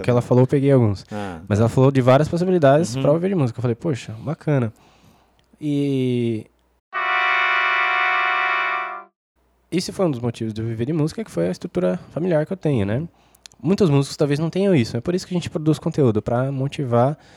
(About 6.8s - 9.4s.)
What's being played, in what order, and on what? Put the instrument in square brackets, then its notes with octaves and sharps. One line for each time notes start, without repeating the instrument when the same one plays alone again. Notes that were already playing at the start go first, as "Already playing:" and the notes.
[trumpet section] G3 F4 F#4 E5 F#5 D6